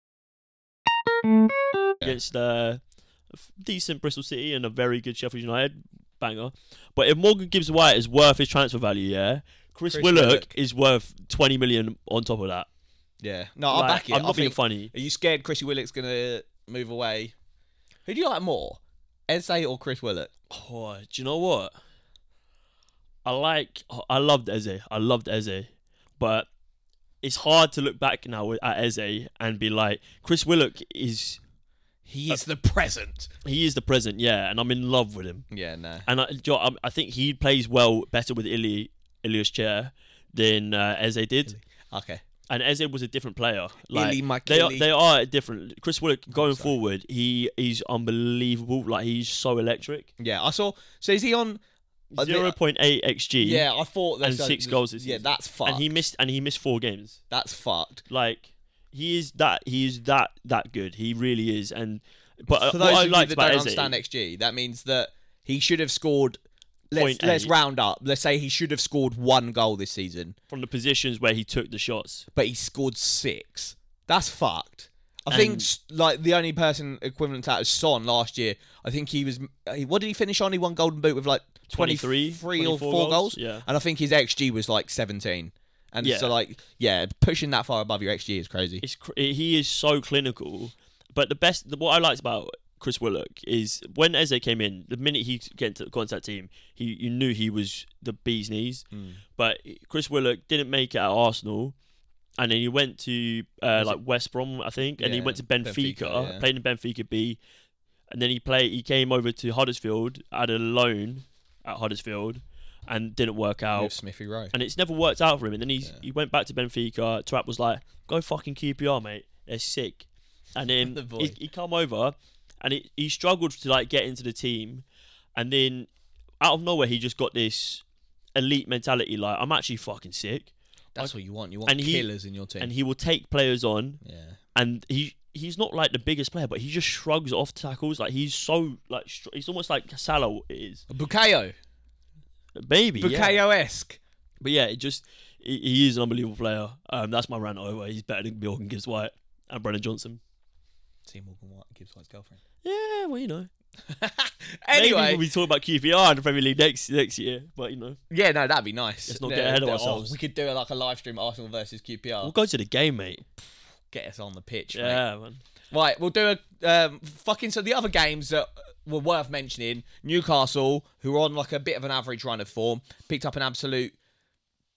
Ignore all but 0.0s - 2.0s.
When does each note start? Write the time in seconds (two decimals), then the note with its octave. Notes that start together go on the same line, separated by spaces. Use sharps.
0.87 A#5
1.07 A#4
1.24 A3
1.49 C#5
1.74 G4